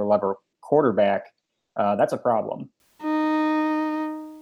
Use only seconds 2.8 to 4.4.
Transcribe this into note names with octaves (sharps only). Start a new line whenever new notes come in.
D#4